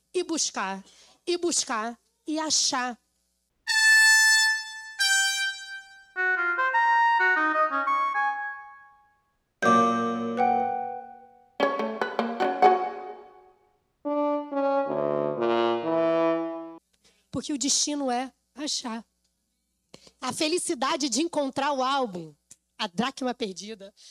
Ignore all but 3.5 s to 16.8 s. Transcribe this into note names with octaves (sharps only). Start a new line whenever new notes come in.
A5
G5
F#4
F4
C5
A#5
F#4
D#4
D#5
C#4
C#6
G#5
F#2 A#2 D6 G6
B4 F#5 G5
C#4 C#5
A3
B4
A#3
C#4 D4 F#4
F#4 G#4 F#5
D4
C#4
D2
A#2
E3